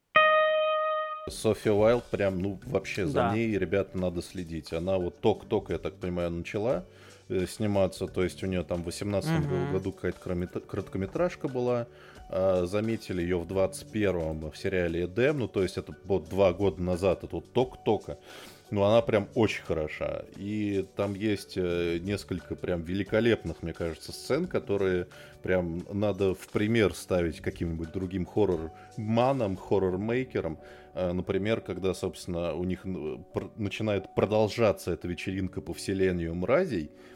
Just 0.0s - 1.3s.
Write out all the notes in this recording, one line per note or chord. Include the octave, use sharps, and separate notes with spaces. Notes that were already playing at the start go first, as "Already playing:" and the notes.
D#5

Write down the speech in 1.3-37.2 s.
Э, София Уайлд, прям, ну, вообще за да. ней, ребята, надо следить. Она вот ток-ток, я так понимаю, начала Э, сниматься, то есть у нее там в 18 uh-huh. году какая-то короткометражка была, а, заметили ее в 21-м в сериале Эдем, ну то есть это вот два года назад, это вот ток-тока, но она прям очень хороша, и там есть э, несколько прям великолепных, мне кажется, сцен, которые прям надо в пример ставить каким-нибудь другим хоррор-манам, хоррор-мейкерам, а, Например, когда, собственно, у них начинает продолжаться эта вечеринка по вселению мразей,